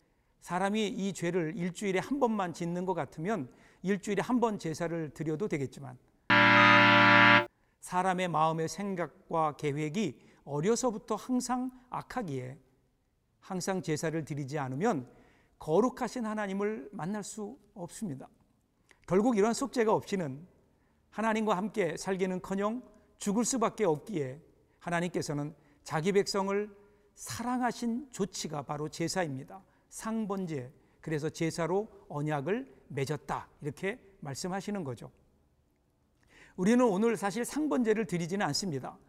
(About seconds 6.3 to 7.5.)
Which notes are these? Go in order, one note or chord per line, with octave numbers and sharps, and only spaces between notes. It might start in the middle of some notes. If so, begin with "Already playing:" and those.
Already playing: A#2 G3 A#3 D4
D#6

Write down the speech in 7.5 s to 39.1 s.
사람의 마음의 생각과 계획이 어려서부터 항상 악하기에 항상 제사를 드리지 않으면 거룩하신 하나님을 만날 수 없습니다. 결국 이런 속죄가 없이는 하나님과 함께 살기는 커녕 죽을 수밖에 없기에 하나님께서는 자기 백성을 사랑하신 조치가 바로 제사입니다. 상번제. 그래서 제사로 언약을 맺었다. 이렇게 말씀하시는 거죠. 우리는 오늘 사실 상번제를 드리지는 않습니다.